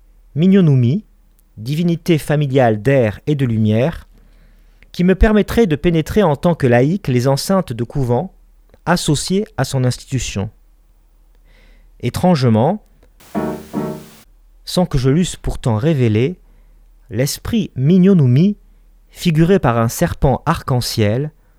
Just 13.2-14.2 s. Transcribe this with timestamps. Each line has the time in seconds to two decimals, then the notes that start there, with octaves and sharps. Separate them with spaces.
13.35 D#2 D#3 F#3 A3 D#4
13.73 D#2 D#3 F#3 A3 D#4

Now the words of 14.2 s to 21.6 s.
sans que je l'eusse pourtant révélé, l'esprit Mignonumi, figuré par un serpent arc-en-ciel,